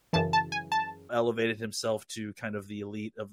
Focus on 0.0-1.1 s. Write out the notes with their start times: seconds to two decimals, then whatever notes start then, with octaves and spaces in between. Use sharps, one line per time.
0.13 F#2 C#3 E3 A5
0.33 A5
0.52 G#5
0.72 A5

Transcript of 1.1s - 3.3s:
elevated himself to kind of the elite of